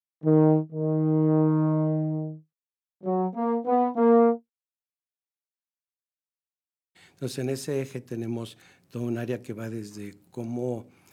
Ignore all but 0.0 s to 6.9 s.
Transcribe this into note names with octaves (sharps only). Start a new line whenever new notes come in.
D#3
D#3
F#3
A#3
B3
A#3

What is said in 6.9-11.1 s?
Entonces, en ese eje tenemos todo un área que va desde cómo